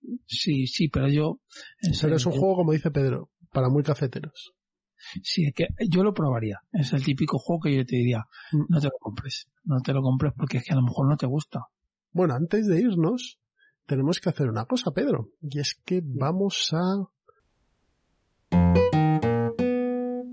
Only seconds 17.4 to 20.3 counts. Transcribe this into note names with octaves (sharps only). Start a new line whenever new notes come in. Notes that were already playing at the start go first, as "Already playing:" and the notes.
F2
B4
D#3
A#2
B3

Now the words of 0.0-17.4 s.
Sí, sí, pero yo... en Pero es un juego, como dice Pedro, para muy cafeteros. Sí, es que yo lo probaría. Es el típico juego que yo te diría, Mm. no te lo compres. No te lo compres porque es que a lo mejor no te gusta. Bueno, antes de irnos, tenemos que hacer una cosa, Pedro, y es que vamos a